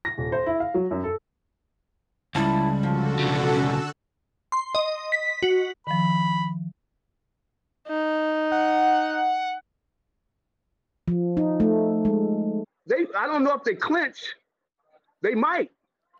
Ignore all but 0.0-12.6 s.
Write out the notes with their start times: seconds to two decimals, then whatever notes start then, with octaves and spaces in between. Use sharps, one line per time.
0.05 A#6
0.18 D#1
0.32 C5
0.46 E4
0.60 F5
0.74 F#3
0.91 F#2
1.04 A4
2.35 C#2 G3 E4 A5
2.83 D3 F3 F#4 A4
3.19 B1 C#3
3.54 C#4 E6 F#6
4.52 C6
4.75 D#5
5.12 B6
5.43 F#4
5.87 D#3 F3 B5
7.89 D#4
8.52 F#5
11.08 F3
11.37 D#4
11.60 A3
12.05 G#3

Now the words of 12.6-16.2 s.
They I don't know if they clinch. They might.